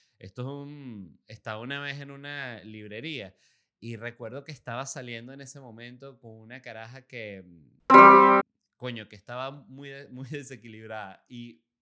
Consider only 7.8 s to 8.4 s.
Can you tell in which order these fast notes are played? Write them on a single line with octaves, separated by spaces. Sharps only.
C4 G3 G4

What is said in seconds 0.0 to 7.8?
esto es un, estaba una vez en una librería y recuerdo que estaba saliendo en ese momento con una caraja que,